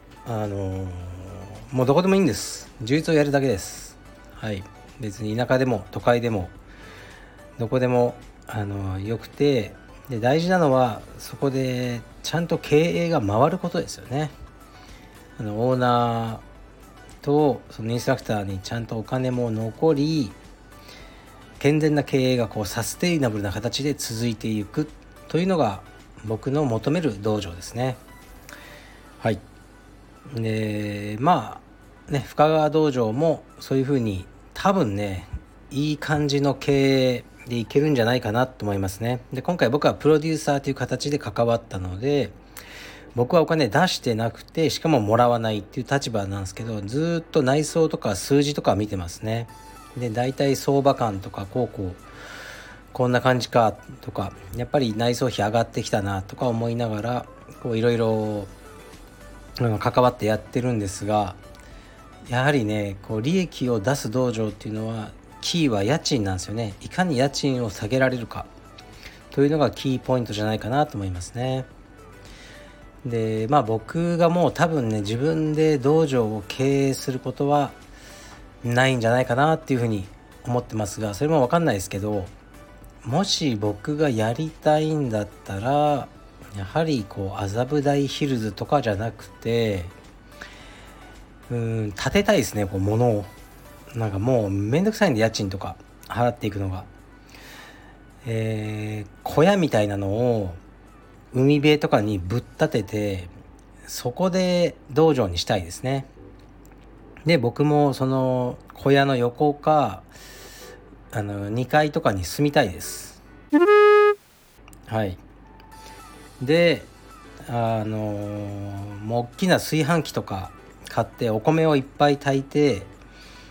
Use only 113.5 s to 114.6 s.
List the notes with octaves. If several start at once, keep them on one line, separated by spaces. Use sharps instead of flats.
D4
F4
G#4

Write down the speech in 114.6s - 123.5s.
はい。であのもう大きな炊飯器とか買ってお米をいっぱい炊いて